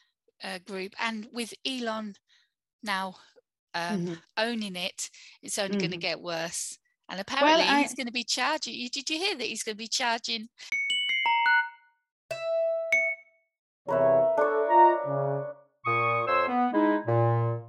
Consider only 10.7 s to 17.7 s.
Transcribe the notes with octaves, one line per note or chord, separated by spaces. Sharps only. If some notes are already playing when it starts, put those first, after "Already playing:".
C#7
F#7
C7
A#5
F#6
E5
C#7
E2 C3 A#4 B4 C#5 E5
D4 A4 C#5
F4 D#5 A#5
C#3
A#2 C#6 D#6
F2 C5 C#5 C6 E6
B3
G#3 D#4 E4
A#2